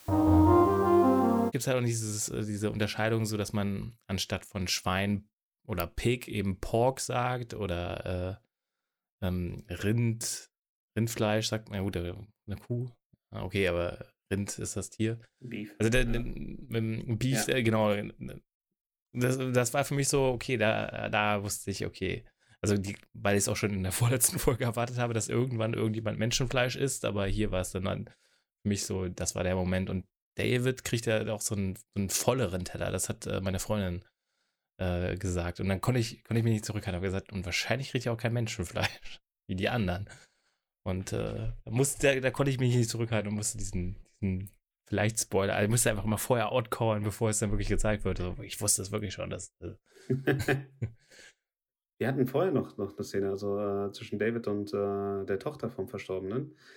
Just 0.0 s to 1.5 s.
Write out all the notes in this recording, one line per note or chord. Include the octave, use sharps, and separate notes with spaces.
G2 D#4
F2
G2 F4
G4
F4
C4
A#3